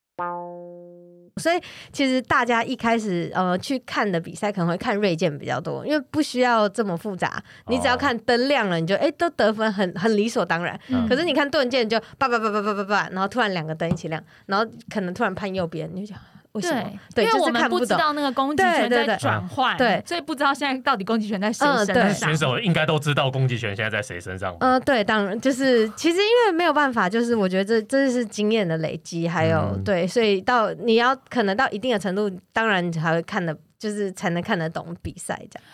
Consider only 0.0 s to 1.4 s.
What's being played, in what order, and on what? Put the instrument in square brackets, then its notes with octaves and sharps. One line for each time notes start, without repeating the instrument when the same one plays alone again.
[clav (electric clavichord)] F3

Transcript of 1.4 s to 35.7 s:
所以其实大家一开始呃去看的比赛，可能会看锐剑比较多，因为不需要这么复杂，你只要看灯亮了，你就哎都得分很很理所当然。嗯可是你看盾剑就叭叭叭叭叭叭叭，然后突然两个灯一起亮，然后可能突然判右边，你就想为什么？对，因为我们不。知道那个攻击权在转换，对所以不知道现在到底攻击权在谁身上。选手应该都知道攻击权现在在谁身上吧。呃，对，当然就是其实因为没有办法，就是我觉得这这是经验的累积，还有、嗯对，所以到你要可能到一定的程度，当然你才会看的，就是才能看得懂比赛这样。